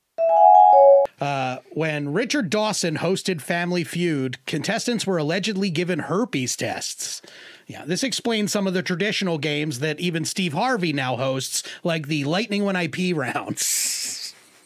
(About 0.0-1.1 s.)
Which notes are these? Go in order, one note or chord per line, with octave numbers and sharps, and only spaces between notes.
E5
G#5
F#5
G#5
C#5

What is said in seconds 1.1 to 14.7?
Uh, when Richard Dawson hosted Family Feud, contestants were allegedly given herpes tests. Yeah, this explains some of the traditional games that even Steve Harvey now hosts, like the Lightning When I Pee rounds.